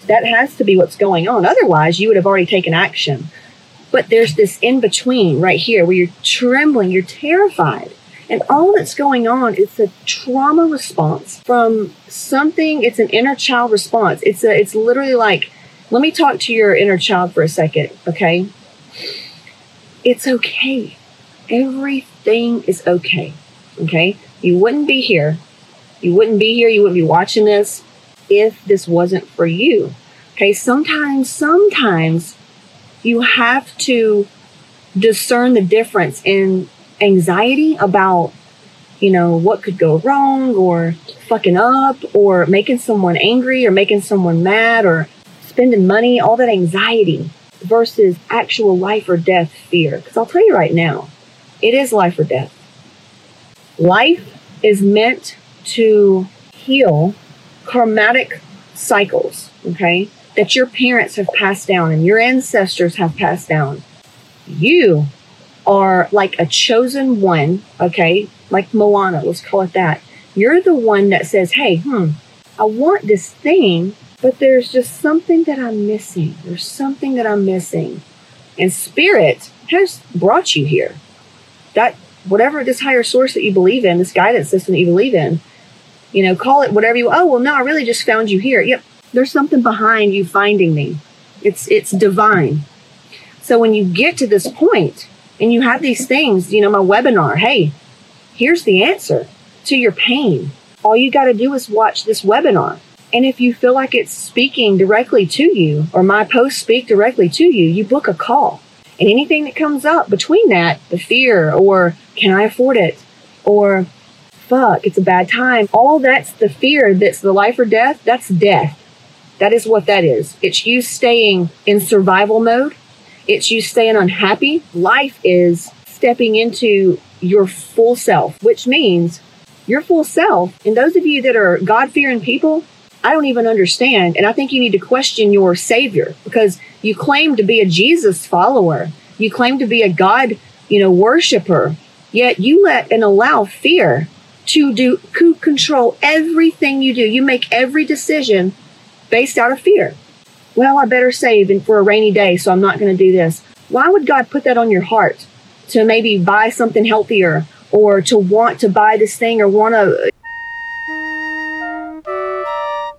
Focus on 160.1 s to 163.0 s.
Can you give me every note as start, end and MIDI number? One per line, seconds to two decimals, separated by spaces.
160.25 161.84 82
160.88 161.99 63
161.61 161.89 77
162.07 162.42 66
162.07 162.94 74
162.07 162.64 76
162.45 162.89 82